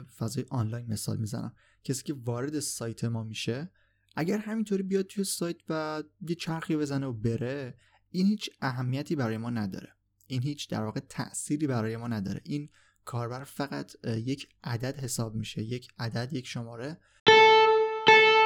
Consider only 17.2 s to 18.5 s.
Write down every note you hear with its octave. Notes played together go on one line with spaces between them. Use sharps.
A4
A4